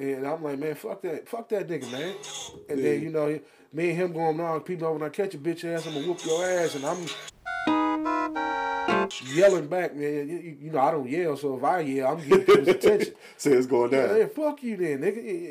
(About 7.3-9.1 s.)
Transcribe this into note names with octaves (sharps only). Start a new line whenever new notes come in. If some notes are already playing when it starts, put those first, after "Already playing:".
F5 F#5
D#4 G#4 B4
F4 B4 E5
C#4 A#4 G5
G3 A3 F4 C5 G#5 A5